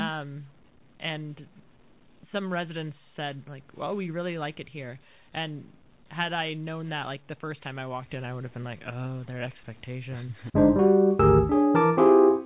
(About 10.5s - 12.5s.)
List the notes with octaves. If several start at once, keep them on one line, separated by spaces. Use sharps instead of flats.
G1 G#3 D4 D#4 C5
G3 F#4
G#1 D2 G4 G#4 A#4 E6
D4 G#4 C#5
E3 A#4 A5 D6
C4 E4 F4 G4 G#4